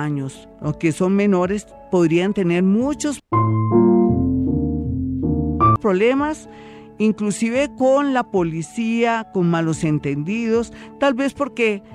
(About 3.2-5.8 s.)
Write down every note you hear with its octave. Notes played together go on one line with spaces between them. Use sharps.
A2 C6
G3 A#3 F4
F1
D#2 D3
F1
D#2 D3
A2 D6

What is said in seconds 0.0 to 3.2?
años. Los que son menores podrían tener muchos